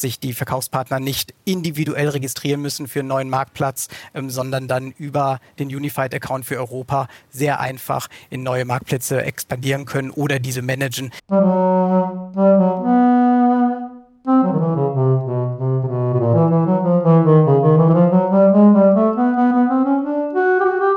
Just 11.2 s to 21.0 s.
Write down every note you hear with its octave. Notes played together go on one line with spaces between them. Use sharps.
G3
F#3
G3
F#3
B3
C4
F#3
D#3
E3
C#3
C3
B2
C3
C3
B2
B2
A#2
E3
E3
F#3
F3
E3
D#3
C#3
D#3
E3
E3
F3
F#3
G3
G#3
G3
A3
B3
B3
B3
C4
C#4
D4
F#4
G4
F#4
G4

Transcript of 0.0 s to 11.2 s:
sich die Verkaufspartner nicht individuell registrieren müssen für einen neuen Marktplatz, ähm, sondern dann über den Unified Account für Europa sehr einfach in neue Marktplätze expandieren können oder diese managen,